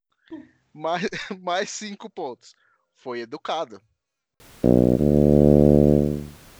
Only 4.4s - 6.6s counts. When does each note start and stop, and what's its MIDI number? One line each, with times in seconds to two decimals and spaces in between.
4.63 4.94 35
4.99 6.33 38